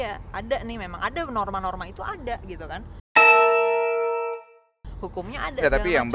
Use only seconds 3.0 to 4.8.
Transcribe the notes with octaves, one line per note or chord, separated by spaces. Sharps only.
A#4 E5 A5 A#5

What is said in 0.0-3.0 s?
iya ada nih memang ada norma-norma itu ada gitu kan